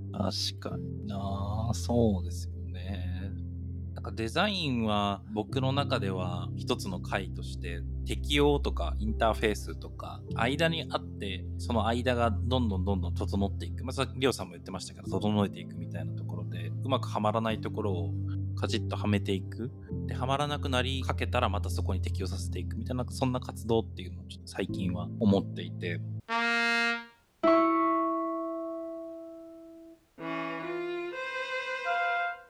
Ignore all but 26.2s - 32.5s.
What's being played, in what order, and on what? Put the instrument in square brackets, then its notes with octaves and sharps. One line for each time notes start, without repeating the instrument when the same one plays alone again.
[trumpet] A#3
[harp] E4 C#6
[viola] E3 C#4
F4
B4 C5
[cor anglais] F5